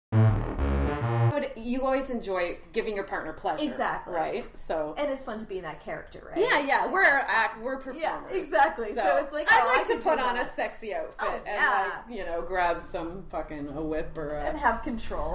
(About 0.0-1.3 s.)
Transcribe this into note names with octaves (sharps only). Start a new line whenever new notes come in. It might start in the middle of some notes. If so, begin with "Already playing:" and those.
A2
D#1
C#2
D3
A#2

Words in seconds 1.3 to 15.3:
would. You always enjoy giving your partner pleasure, Exactly. right? So and it's fun to be in that character, right? yeah, yeah, we're act, we're performers. Yeah, exactly. So, it's like I'd oh, I like to put on that. a sexy outfit Oh, and yeah. like you know grab some fucking a whip or and have control.